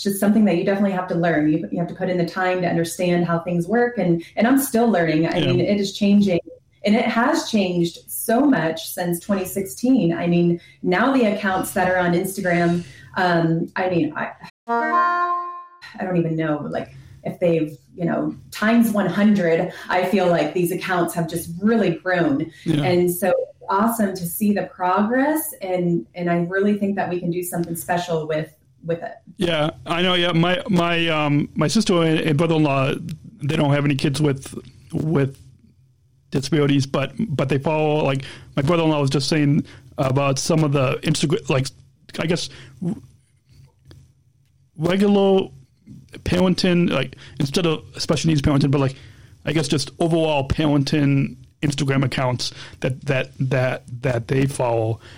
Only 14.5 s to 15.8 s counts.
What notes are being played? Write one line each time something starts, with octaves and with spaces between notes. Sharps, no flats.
A#3
D#4
F4